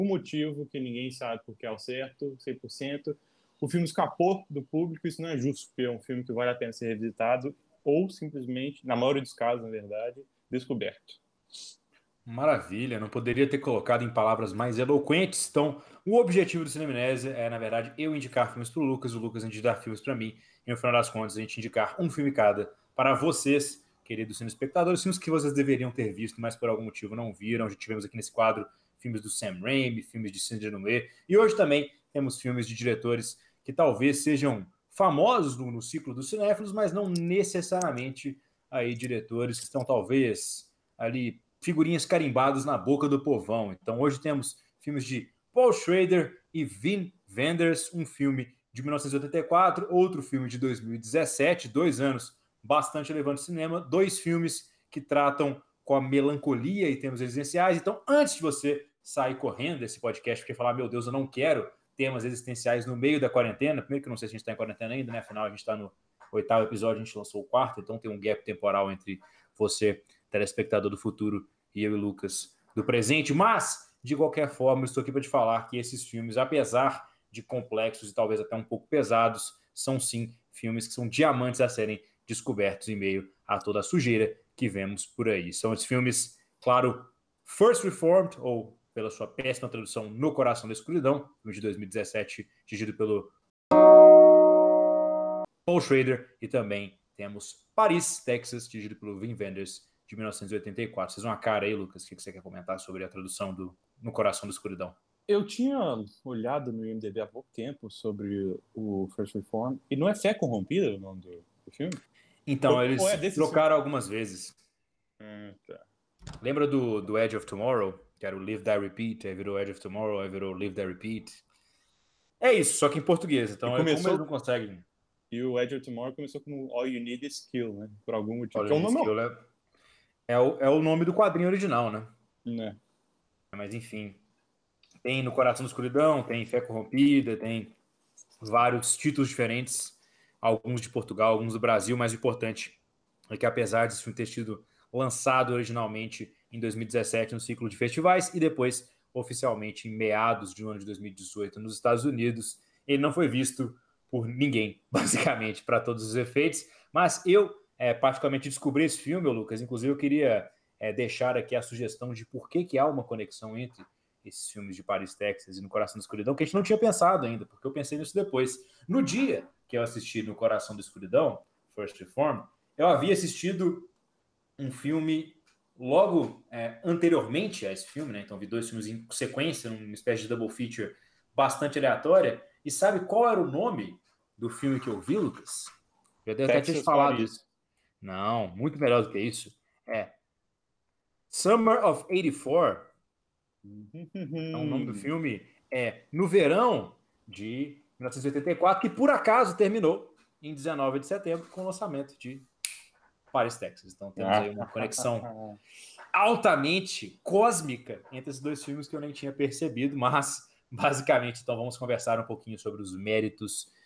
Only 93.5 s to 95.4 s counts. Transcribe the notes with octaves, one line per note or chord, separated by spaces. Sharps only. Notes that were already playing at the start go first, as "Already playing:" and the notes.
F#3 D#4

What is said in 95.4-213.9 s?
Paul Schrader, e também temos Paris, Texas, dirigido pelo Wim Wenders, de 1984. Vocês vão a cara aí, Lucas, o que você quer comentar sobre a tradução do No Coração da Escuridão? Eu tinha olhado no IMDb há pouco tempo sobre o First Reform, e não é Fé Corrompida o nome do, do filme? Então, Ou, eles é trocaram algumas vezes. Hum, tá. Lembra do, do Edge of Tomorrow? Que era o Live, Die, Repeat, aí virou Edge of Tomorrow, aí virou Live, Die, Repeat. É isso, só que em português. Então, começou... como eles não conseguem... E o Edge of Tomorrow começou como All You Need is Skill, né? Por algum motivo. All é, o nome... é, é, o, é o nome do quadrinho original, né? Né. Mas enfim. Tem No Coração da Escuridão, tem Fé Corrompida, tem vários títulos diferentes alguns de Portugal, alguns do Brasil, mas o importante é que apesar de filme ter sido lançado originalmente em 2017 no ciclo de festivais e depois oficialmente em meados de um ano de 2018 nos Estados Unidos, ele não foi visto por ninguém, basicamente, para todos os efeitos. Mas eu, é, particularmente, descobri esse filme, Lucas. Inclusive, eu queria é, deixar aqui a sugestão de por que, que há uma conexão entre esses filmes de Paris, Texas e No Coração da Escuridão, que a gente não tinha pensado ainda, porque eu pensei nisso depois. No dia que eu assisti no Coração da Escuridão, First Reform, eu havia assistido um filme logo é, anteriormente a esse filme, né? Então vi dois filmes em sequência, numa espécie de double feature bastante aleatória. E sabe qual era o nome do filme que eu vi, Lucas? Eu devo até ter falado isso. Não, muito melhor do que isso. É Summer of 84. É o nome do filme. É No Verão de 1984, que por acaso terminou em 19 de setembro com o lançamento de Paris, Texas. Então temos aí uma conexão altamente cósmica entre esses dois filmes que eu nem tinha percebido, mas basicamente então vamos conversar um pouquinho sobre os méritos